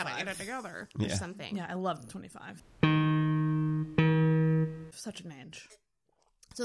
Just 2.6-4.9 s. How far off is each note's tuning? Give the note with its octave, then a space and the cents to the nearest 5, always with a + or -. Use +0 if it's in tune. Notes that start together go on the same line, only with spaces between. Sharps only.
D#3 -5
D#3 +40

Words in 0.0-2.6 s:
gotta get it together or something. Yeah, I love 25.